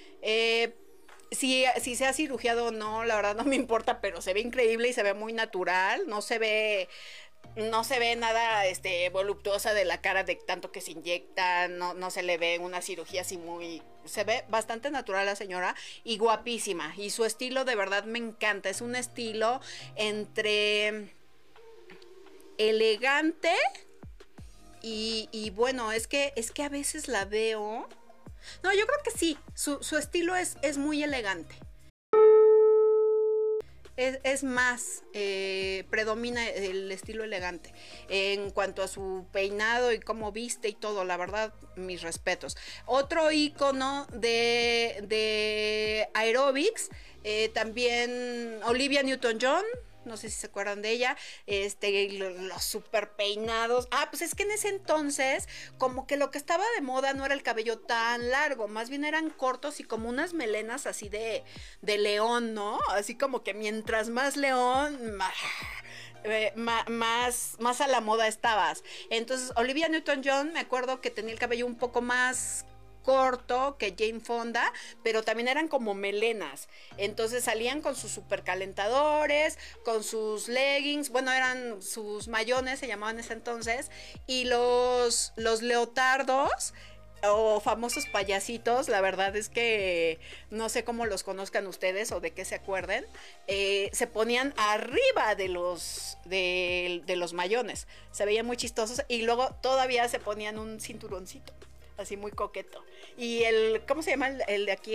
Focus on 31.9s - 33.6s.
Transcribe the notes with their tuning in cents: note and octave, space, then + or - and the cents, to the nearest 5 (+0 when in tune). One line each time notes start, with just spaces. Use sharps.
A4 -25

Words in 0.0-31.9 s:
Eh, si, si se ha cirugiado o no, la verdad no me importa, pero se ve increíble y se ve muy natural. No se ve no se ve nada este, voluptuosa de la cara de tanto que se inyecta, no, no se le ve una cirugía así muy... Se ve bastante natural la señora y guapísima. Y su estilo de verdad me encanta. Es un estilo entre elegante y, y bueno, es que, es que a veces la veo... No, yo creo que sí, su, su estilo es, es muy elegante